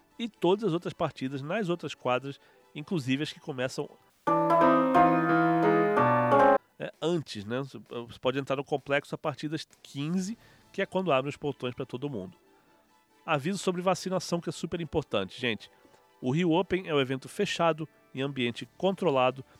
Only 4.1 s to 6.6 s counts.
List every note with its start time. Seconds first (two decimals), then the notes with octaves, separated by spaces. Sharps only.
4.27 E3 D4
4.50 E4
4.61 C4 D#4
4.94 E3 D#4 F4
5.29 E3
5.62 G#3 D#4
5.97 B2 D4
6.31 G#3 C#4
6.39 C4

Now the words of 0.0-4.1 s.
e todas as outras partidas nas outras quadras, inclusive as que começam